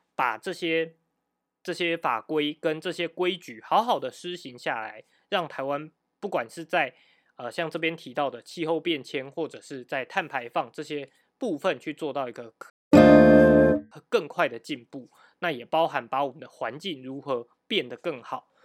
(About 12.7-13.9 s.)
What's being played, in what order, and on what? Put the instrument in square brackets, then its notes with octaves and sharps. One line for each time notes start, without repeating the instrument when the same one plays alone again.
[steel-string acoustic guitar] D#2 A3 F4 [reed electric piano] D4 D#5 [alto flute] C5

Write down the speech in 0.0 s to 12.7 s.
把这些这些法规跟这些规矩好好的施行下来，让台湾不管是在呃像这边提到的气候变迁，或者是在碳排放这些部分去做到一个